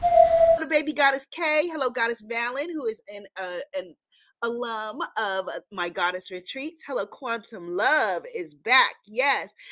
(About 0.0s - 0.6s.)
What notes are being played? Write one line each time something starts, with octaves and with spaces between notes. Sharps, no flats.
F5
E5
E5
E5